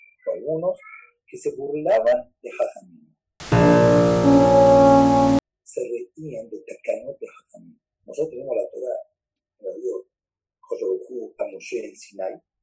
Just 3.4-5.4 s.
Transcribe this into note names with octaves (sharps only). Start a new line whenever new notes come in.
A#1
C#4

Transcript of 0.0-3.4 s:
o algunos, que se burlaban de Jajamín.